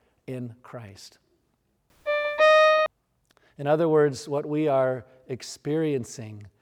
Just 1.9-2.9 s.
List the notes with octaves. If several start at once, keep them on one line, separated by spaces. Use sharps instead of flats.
D5
D#5